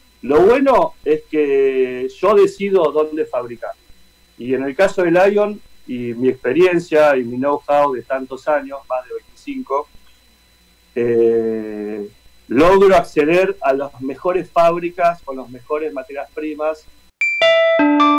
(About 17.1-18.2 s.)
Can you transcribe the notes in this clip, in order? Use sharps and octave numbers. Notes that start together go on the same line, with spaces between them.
D7
E5
D4
D6